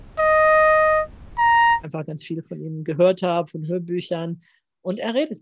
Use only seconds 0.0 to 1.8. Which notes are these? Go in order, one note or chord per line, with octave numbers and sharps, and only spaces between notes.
D#5
A#5